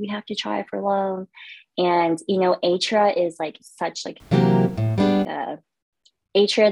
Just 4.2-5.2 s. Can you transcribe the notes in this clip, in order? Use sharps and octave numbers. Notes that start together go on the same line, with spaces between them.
C3 E3 F#3 A#3 G4 A#4
A2
G3 B3 D4 G#4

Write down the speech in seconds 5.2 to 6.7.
a, Atria,